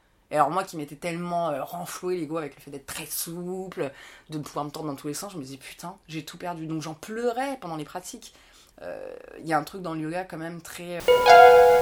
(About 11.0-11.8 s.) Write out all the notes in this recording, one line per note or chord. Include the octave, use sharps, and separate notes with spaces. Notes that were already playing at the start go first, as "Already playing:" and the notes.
B4
F5 F#5 G#5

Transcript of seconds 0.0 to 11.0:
Et alors moi qui m'étais tellement euh, renfloué l'ego avec le fait d'être très souple, de pouvoir me tordre dans tous les sens, je me disais putain j'ai tout perdu. Donc j'en pleurais pendant les pratiques. Il euh, y a un truc dans le yoga quand même très...